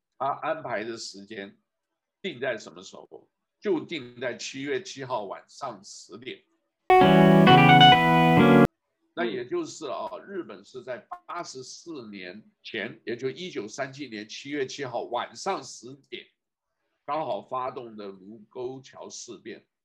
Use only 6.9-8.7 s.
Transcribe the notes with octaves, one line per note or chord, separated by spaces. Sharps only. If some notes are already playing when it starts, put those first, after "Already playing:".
Already playing: F#4
E3 G3 C#4
C#3 E3 B3 F#4
G4
F#5
F#5
E3 B3 B4
D3 F#3 A#3 C#4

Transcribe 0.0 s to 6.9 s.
他安排的时间定在什么时候？就定在七月七号晚上十点。